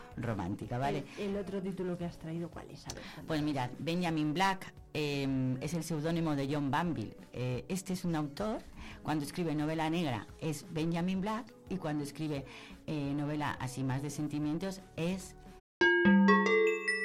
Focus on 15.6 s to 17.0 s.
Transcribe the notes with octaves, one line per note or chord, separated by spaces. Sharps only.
F4
G3
G#4
A4
E7
B6